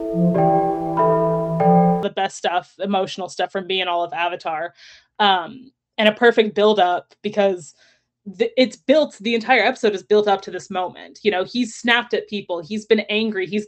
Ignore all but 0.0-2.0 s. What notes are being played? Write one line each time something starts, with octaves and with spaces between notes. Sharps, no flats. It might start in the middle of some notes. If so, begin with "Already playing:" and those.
Already playing: E4 A4 E5
F3
E3 G4 D5 G5
A4 E5 B5
F3 A4 D5 G5